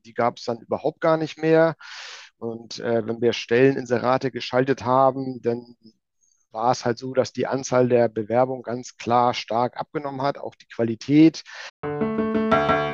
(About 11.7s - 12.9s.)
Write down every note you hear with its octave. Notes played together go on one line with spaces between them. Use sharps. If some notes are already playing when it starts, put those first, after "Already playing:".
D3
A3
A3
A3
D2
D2